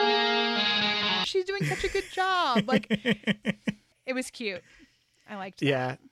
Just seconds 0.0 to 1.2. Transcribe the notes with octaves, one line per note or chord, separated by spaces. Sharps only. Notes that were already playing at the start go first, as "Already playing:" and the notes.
Already playing: A#3 G#4
G#3
G#3
G#3
F#3